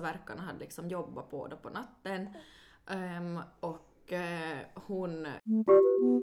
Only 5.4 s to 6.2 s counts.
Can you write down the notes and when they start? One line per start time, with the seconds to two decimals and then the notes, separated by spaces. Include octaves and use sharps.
5.47 A3
5.68 F4 G4 D5
5.84 B4
6.00 B3